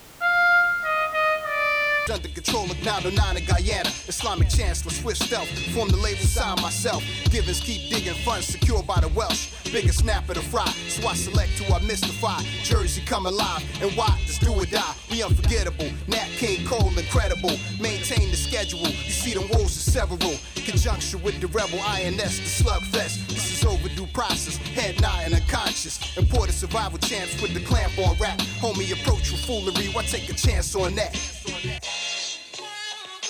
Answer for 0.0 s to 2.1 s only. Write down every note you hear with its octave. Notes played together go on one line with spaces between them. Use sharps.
F5
D#5
D#5
D5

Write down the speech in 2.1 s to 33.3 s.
under control of 909 in Guyana. Islamic chancellor, Swift stealth, form the label sign myself. Givens keep digging funds secured by the Welsh. Biggest snap of the fry, so I select who I mystify. Jersey come alive, and why? This do or die. We unforgettable. Nat King Cole, incredible. Maintain the schedule. You see them woes are several. Conjunction with the rebel INS, the slugfest. This is overdue process. Head nodding unconscious. Imported survival chance with the clamp on rap. Homie approach with foolery. Why take a chance on that?